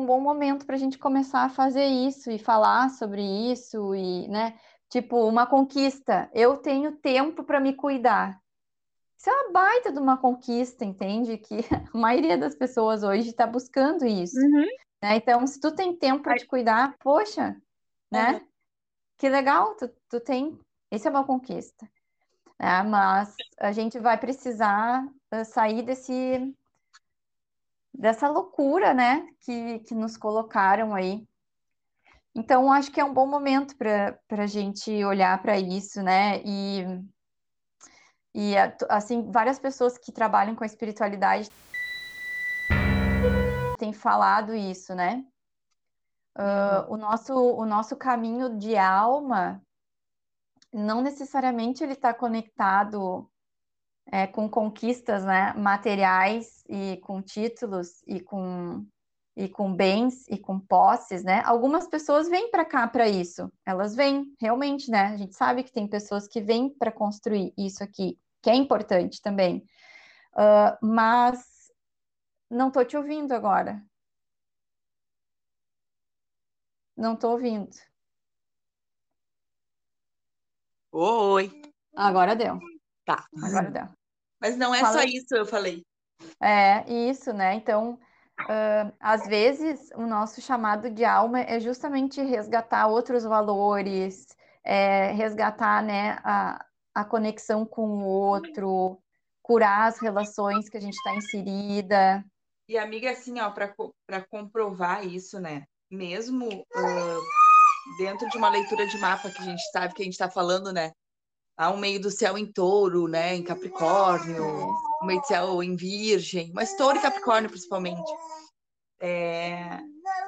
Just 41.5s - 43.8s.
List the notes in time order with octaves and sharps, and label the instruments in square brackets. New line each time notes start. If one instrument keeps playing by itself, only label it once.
[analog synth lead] B6
[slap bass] C2 F2
[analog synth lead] B4